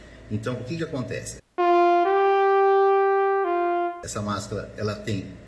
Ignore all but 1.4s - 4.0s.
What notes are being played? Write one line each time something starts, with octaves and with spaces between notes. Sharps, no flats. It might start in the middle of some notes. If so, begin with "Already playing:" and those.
F4
G4
F4